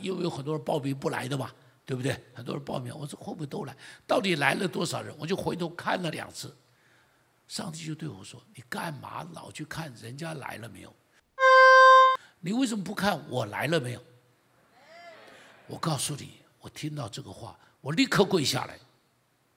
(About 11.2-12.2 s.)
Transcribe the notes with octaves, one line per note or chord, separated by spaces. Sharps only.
C5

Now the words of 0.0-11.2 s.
因为有很多人报名不来的嘛，对不对？很多人报名，我说会不会都来？到底来了多少人？我就回头看了两次，上帝就对我说：“你干嘛老去看人家来了没有？